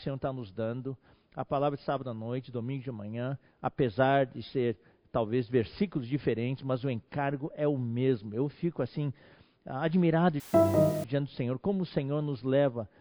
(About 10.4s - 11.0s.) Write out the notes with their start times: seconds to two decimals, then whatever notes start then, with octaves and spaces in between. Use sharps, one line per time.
10.53 G2 E4 E5
10.74 D#3 G3 D#4 D#5